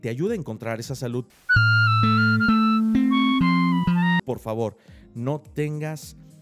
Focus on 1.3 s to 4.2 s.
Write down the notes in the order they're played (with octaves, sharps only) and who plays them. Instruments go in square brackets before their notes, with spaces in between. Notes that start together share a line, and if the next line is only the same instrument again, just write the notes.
[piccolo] F#6
[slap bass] A2 [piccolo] F6
[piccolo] E6
[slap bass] A3
[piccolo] F6
F6
[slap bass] A3 [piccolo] E6
[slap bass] C4
[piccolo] C#6
[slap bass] F3 [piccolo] C6
[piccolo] B5
[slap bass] F3
[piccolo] A5
A#5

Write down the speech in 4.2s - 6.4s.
por favor, no tengas